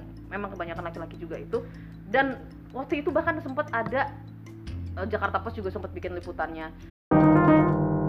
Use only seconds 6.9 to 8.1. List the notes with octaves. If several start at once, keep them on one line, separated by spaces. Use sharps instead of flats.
G1 G2 D#3 D#4 G4
D#4
F4
D#4
F4